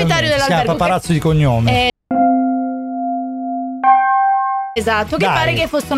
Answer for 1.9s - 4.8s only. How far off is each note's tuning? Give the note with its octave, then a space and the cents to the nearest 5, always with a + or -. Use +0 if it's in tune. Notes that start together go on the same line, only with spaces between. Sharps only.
C4 -10 F5 +0
G5 +0 C6 +40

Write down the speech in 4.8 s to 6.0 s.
Esatto, che Dai. pare che fosse un